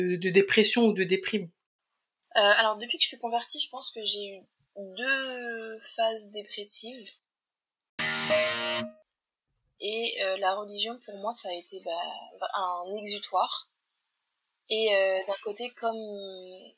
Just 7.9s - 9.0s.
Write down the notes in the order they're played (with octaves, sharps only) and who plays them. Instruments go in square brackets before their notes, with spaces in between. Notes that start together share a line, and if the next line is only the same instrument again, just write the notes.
[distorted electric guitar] D#2
[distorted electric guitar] A#2 [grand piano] D#5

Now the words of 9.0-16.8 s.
Et euh, la religion, pour moi, ça a été bah, un exutoire. Et euh, d'un côté, comme